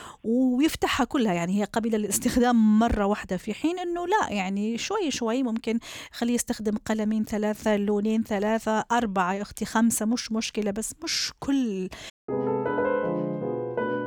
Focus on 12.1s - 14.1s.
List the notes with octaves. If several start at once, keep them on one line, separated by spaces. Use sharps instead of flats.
C3 G#3 B3 G#4
A4
G#3 B3 D4 B4
B4
C5
D3 F3 G#3
B2 B3 F4 G#4
B2 A3 D4 B4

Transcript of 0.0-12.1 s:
ويفتحها كلها. يعني هي قابله للاستخدام مرة واحدة في حين إنه لا يعني شوي شوي ممكن خليه يستخدم قلمين ثلاثة لونين ثلاثة أربعة يا أختي خمسة مش مشكلة بس مش كل